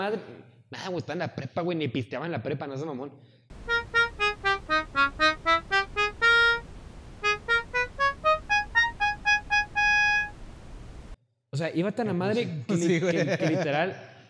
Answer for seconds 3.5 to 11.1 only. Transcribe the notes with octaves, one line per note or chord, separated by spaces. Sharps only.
A#4
A#4
G#4
G4
D#4
C#4
D#4
E4
G4
G#4
A#4
G#4
A#4
B4
C#5
D#5
G#5
A#5
G#5
G#5
G#5
G#5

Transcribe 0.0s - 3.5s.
madre. Ah, güey, estaba en la prepa, güey, ni pisteaba en la prepa, no sé, mamón.